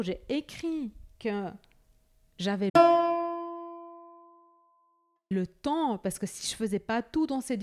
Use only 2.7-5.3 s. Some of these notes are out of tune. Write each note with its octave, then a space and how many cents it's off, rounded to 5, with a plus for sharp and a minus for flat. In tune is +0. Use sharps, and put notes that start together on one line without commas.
F4 -45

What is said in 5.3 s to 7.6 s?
le temps, parce que si je faisais pas tout dans cette